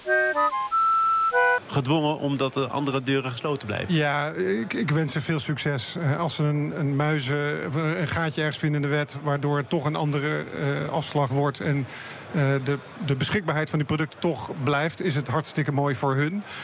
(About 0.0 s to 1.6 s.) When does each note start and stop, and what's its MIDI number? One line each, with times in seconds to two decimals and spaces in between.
0.06 0.31 66
0.06 0.31 75
0.06 0.31 91
0.34 0.46 62
0.34 0.46 74
0.34 0.46 83
0.34 0.46 87
0.51 0.65 80
0.51 0.65 84
0.71 1.30 88
1.31 1.54 71
1.31 1.54 77
1.31 1.54 79
1.31 1.54 90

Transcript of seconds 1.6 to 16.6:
Gedwongen omdat de andere deuren gesloten blijven. Ja, ik, ik wens ze veel succes. Uh, als ze een, een muizen, een gaatje ergens vinden in de wet... waardoor het toch een andere uh, afslag wordt... en de, de beschikbaarheid van die producten toch blijft... is het hartstikke mooi voor hun.